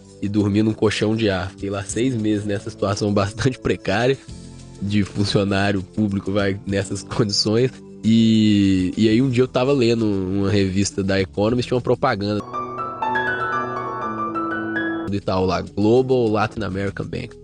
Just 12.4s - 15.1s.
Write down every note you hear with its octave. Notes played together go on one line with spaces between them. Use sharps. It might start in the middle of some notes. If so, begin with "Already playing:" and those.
Already playing: B2 C#6
B2 D6
E6
B2 A5
G#6
F#6
E6
B2 D6
C#6
A2 D6
D6
E3
E6
A2 F#6
E3 G#6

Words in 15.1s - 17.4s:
do Itaú lá, Global Latin American Bank.